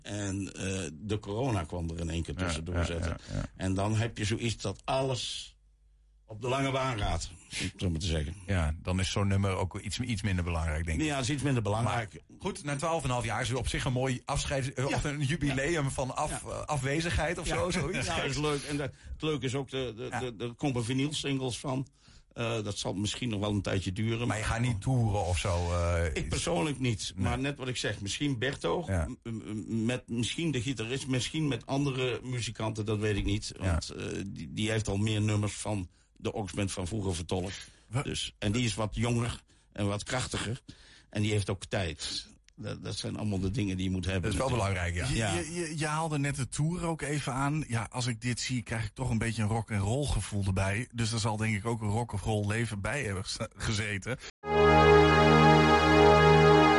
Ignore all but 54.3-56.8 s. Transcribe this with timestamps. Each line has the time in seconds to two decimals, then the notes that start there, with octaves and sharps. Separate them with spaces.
54.43 D#2 D#3 G#4
54.89 G#4